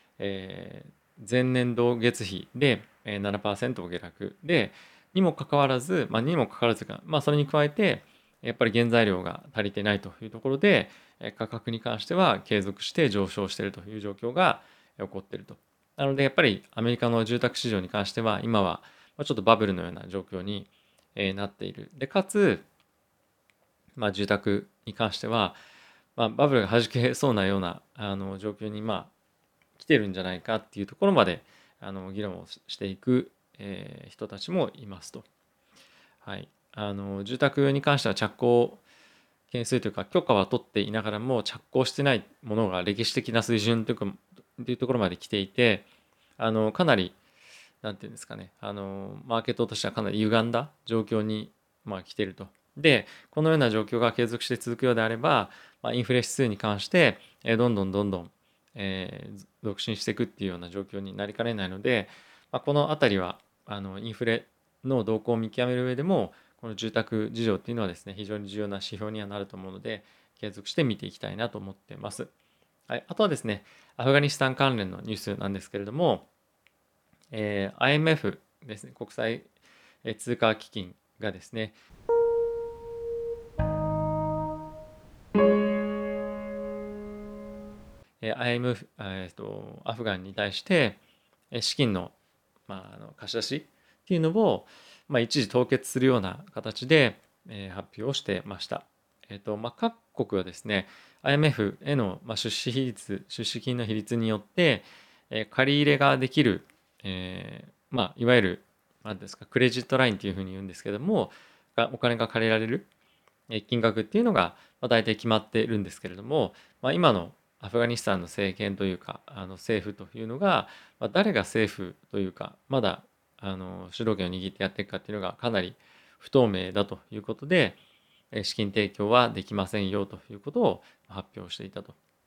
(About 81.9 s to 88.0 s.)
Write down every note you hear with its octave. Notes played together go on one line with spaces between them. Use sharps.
A#4
G#1 D#4
G#3 C#5